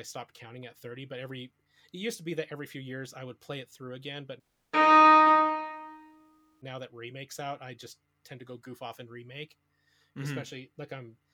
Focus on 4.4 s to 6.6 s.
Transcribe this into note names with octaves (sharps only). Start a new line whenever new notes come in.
D#4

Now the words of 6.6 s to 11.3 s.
now that remakes out, I just tend to go goof off and remake Mhm. especially like I'm